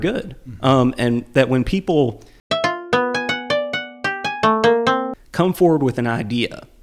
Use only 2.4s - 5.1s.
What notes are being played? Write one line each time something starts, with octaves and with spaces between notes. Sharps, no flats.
E5
F4
B3
G#5
F#5
D5
F#5
G4
G#5
A3
A#3
C4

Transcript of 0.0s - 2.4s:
good, mm-hmm. um, and that when people